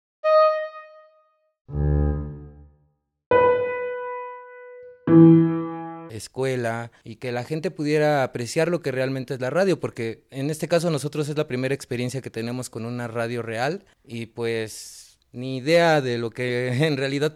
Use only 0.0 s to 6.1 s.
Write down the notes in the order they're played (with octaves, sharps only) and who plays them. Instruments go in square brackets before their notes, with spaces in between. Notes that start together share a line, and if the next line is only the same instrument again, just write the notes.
[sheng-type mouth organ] D#5
[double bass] D2
[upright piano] B4
E3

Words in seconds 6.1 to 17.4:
escuela, y que la gente pudiera apreciar lo que realmente es la radio, porque en este caso nosotros es la primera experiencia que tenemos con una radio real, y pues ni idea de lo que en realidad